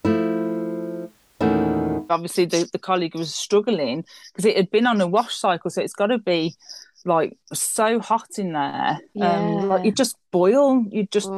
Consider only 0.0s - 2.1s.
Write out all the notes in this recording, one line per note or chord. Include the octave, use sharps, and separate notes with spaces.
F3 A3 E4
E2 A#2 D#3 A3 C#4 E4